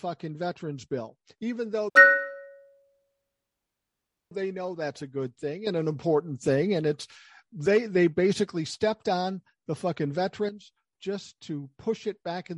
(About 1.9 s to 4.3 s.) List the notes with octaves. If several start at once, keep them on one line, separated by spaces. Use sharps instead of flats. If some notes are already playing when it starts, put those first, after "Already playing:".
C#5 E6 F#6 A#6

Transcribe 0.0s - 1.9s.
fucking veterans bill, even though